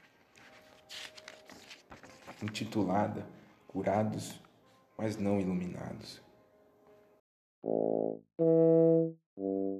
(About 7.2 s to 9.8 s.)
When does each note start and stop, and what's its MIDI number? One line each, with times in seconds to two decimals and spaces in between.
7.64 8.11 33
8.40 9.05 52
9.38 9.76 43